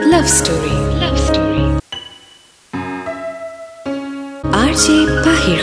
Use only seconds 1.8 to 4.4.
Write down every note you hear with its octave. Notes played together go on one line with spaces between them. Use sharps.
F#7
F#2
E5
C#4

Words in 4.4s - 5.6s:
R J পাহিৰ